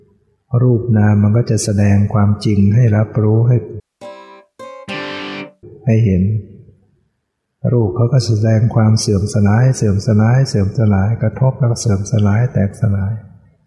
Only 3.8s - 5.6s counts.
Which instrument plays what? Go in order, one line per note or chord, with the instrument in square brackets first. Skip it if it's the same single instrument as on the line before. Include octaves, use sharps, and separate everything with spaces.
[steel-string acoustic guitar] G3 C4 E4
C#4 C5
[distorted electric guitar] D3 G3 [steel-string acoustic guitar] C4 D4 A4